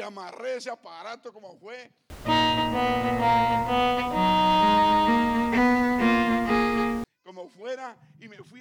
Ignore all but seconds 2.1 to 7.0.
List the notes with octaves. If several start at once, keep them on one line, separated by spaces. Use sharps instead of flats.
A#2 D#4
A#2 B3
A#3
B3
F#3 D#4
G#3
A#3
B3
A#3 F4
A#3 G#4